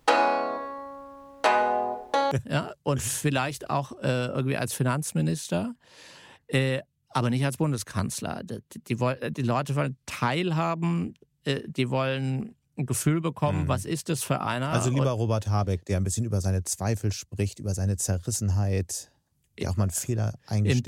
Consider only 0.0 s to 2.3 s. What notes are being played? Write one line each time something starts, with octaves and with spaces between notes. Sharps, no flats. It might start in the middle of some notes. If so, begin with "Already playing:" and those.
E3 G#3 B3 C#4
B2 G#3 B3
C#4